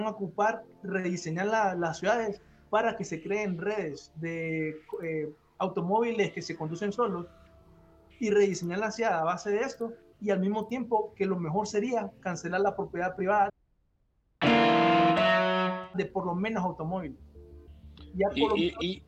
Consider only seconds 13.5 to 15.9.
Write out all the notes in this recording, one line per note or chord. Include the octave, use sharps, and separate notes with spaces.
D3 E3 A#3 F4
F#3 E5